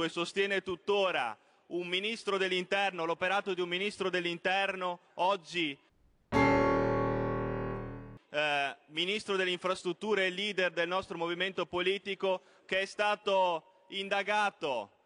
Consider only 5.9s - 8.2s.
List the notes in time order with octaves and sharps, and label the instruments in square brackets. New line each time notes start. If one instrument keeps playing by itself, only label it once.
[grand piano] D#1 C#4 A4 C7